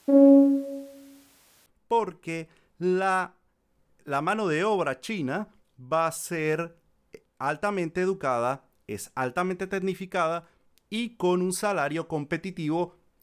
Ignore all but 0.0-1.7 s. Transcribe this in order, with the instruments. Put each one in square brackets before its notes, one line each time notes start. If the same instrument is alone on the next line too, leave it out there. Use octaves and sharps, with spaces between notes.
[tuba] C#4